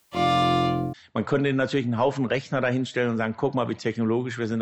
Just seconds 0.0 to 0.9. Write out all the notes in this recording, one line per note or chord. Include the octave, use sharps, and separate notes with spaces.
F1 F4 D5